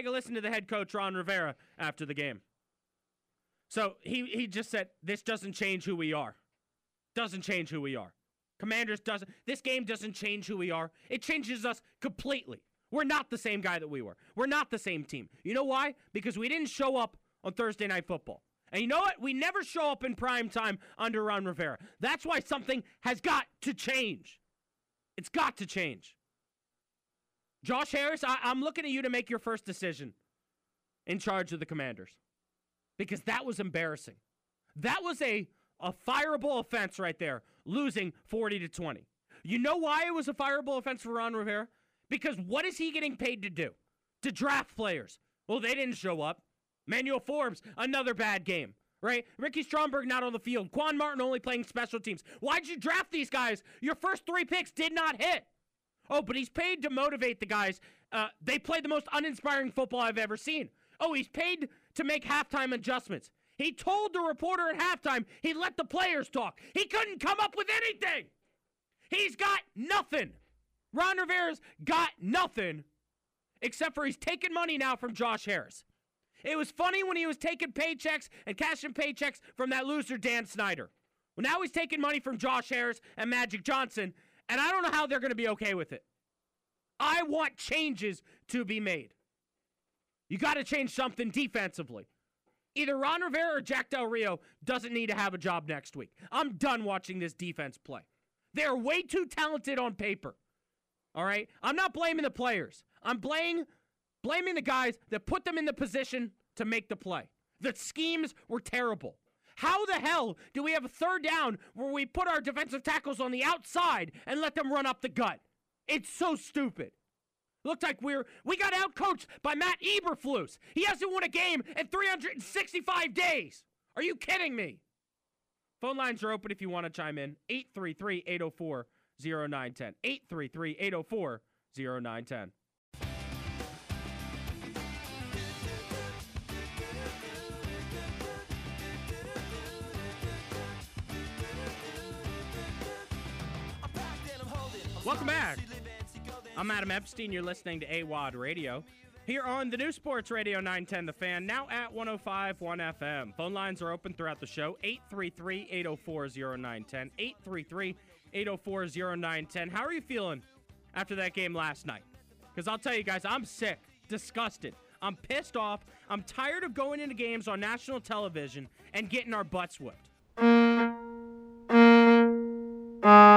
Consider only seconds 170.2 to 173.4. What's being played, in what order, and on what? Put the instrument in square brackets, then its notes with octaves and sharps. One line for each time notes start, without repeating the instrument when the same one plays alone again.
[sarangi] A#3
A#3
G#3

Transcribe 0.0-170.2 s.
a listen to the head coach Ron Rivera after the game. So he he just said this doesn't change who we are. Doesn't change who we are. Commanders doesn't this game doesn't change who we are. It changes us completely. We're not the same guy that we were. We're not the same team. You know why? Because we didn't show up on Thursday night football. And you know what? We never show up in prime time under Ron Rivera. That's why something has got to change. It's got to change. Josh Harris, I, am looking at you to make your first decision in charge of the commanders because that was embarrassing. That was a, a fireable offense right there, losing 40 to 20. You know why it was a fireable offense for Ron Rivera? Because what is he getting paid to do? To draft players. Well, they didn't show up. Manuel Forbes, another bad game, right? Ricky Stromberg not on the field. Quan Martin only playing special teams. Why'd you draft these guys? Your first three picks did not hit. Oh, but he's paid to motivate the guys. Uh, they played the most uninspiring football I've ever seen. Oh, he's paid to make halftime adjustments. He told the reporter at halftime he let the players talk. He couldn't come up with anything. He's got nothing. Ron Rivera's got nothing except for he's taking money now from Josh Harris. It was funny when he was taking paychecks and cashing paychecks from that loser Dan Snyder. Well, now he's taking money from Josh Harris and Magic Johnson, and I don't know how they're going to be okay with it. I want changes to be made. You got to change something defensively. Either Ron Rivera or Jack Del Rio doesn't need to have a job next week. I'm done watching this defense play. They're way too talented on paper. All right? I'm not blaming the players. I'm blaming blaming the guys that put them in the position to make the play. The schemes were terrible. How the hell do we have a third down where we put our defensive tackles on the outside and let them run up the gut? It's so stupid. Looked like we're we got outcoached by Matt Eberflus. He hasn't won a game in 365 days. Are you kidding me? Phone lines are open if you want to chime in. 833 804 0910. 833 804 0910. Welcome back. I'm Adam Epstein. You're listening to AWadd Radio. Here on the new Sports Radio 910 The Fan, now at 1051 FM. Phone lines are open throughout the show 833 804 0910. 833 804 0910. How are you feeling after that game last night? Because I'll tell you guys, I'm sick, disgusted. I'm pissed off. I'm tired of going into games on national television and getting our butts whipped.